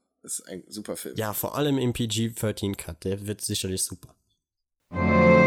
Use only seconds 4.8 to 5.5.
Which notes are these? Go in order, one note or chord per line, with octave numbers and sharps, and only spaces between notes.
F2 D3 F#3 A3 C5